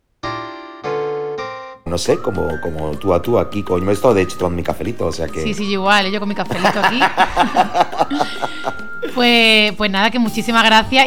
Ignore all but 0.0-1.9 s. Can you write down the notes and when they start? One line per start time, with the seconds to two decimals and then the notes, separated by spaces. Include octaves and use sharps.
0.23 D4 E4 F4 G4 A#5
0.84 D3 C#4 F4 B4
1.38 C4 A#4 D6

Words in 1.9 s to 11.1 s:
no sé, como, como tú a tú aquí. Con, me he estado de hecho tomando mi cafelito, o sea que... Sí, sí, igual, yo con mi cafelito aquí. pues, pues nada, que muchísimas gracias